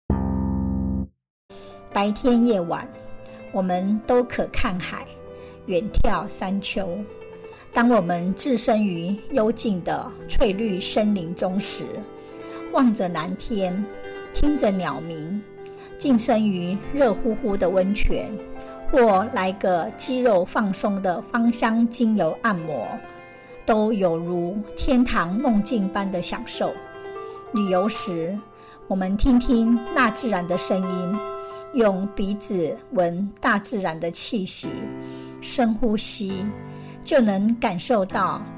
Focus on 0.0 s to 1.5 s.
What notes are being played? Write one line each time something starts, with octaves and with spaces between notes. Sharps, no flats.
C2 F2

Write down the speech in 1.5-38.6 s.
白天夜晚，我们都可看海，远眺山丘。当我们置身于幽静的翠绿森林中时，望着蓝天，听着鸟鸣，浸身于热乎乎的温泉，或来个肌肉放松的芳香精油按摩，都有如天堂梦境般的享受。旅游时，我们听听大自然的声音，用鼻子闻大自然的气息，深呼吸。就能感受到